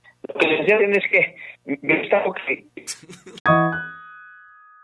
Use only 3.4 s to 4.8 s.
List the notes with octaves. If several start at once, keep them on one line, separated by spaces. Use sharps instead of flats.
E3 D#5 F#5 C#6 D#6 G#6
F#6